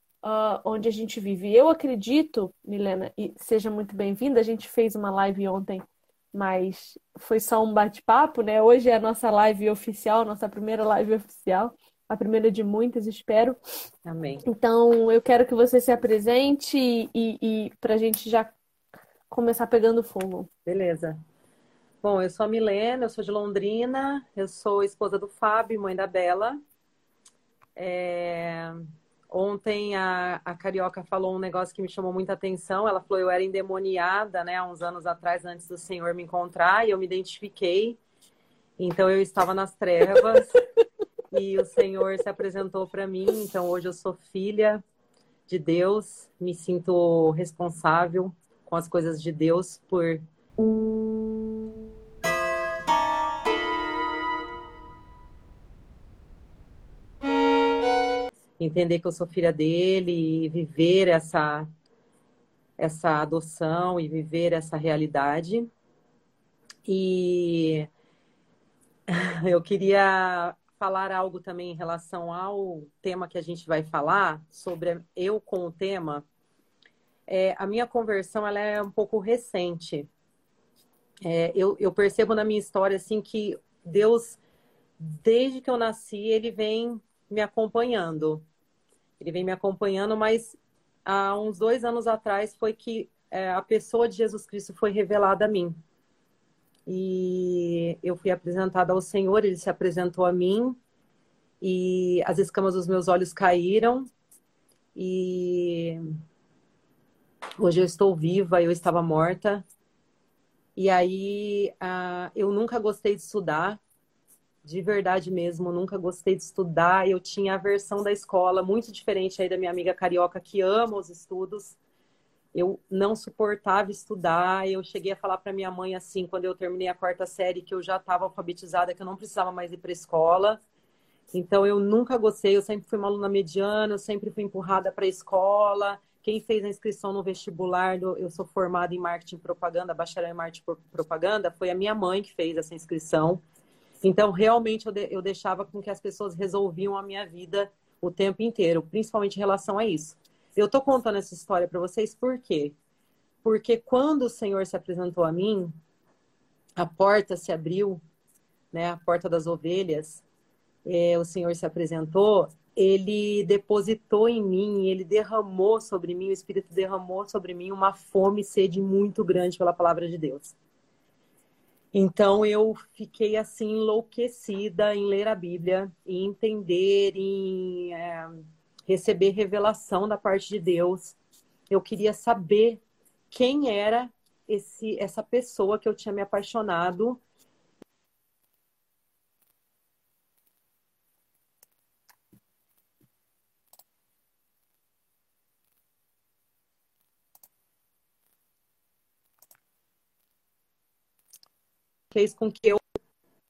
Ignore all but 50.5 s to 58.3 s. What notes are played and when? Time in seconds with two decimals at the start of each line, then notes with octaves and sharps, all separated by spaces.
50.58 A3
52.24 F4 C5 E5 B5 C6 D#6 G#6
52.88 C#4 D#4 E5 A5 D6
53.45 D#4 F4 A4 A#4 B5 D#6
57.23 C#4 A#4 D#5
57.81 B4 F#5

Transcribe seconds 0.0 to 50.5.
uh, onde a gente vive. Eu acredito, Milena, e seja muito bem-vinda. A gente fez uma live ontem, mas foi só um bate-papo, né? Hoje é a nossa live oficial, nossa primeira live oficial, a primeira de muitas, espero. Amém. Então, eu quero que você se apresente e, e, para a gente já começar pegando fogo. Beleza. Bom, eu sou a Milena, eu sou de Londrina, eu sou esposa do Fábio, mãe da Bela. É... Ontem a, a Carioca falou um negócio que me chamou muita atenção. Ela falou: eu era endemoniada, né, há uns anos atrás, antes do Senhor me encontrar, e eu me identifiquei. Então eu estava nas trevas. e o Senhor se apresentou para mim. Então hoje eu sou filha de Deus, me sinto responsável com as coisas de Deus por